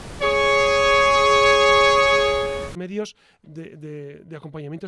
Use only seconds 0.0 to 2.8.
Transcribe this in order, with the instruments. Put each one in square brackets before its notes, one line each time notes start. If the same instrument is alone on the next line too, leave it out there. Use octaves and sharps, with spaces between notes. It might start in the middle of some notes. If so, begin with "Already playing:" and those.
[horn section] G#4 C#5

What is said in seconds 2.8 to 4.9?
medios de, de, acompañamiento